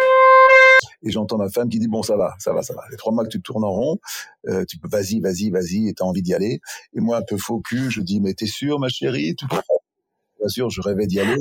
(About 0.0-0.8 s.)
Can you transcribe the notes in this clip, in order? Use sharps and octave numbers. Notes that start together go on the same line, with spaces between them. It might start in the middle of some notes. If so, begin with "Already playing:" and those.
Already playing: C5
C5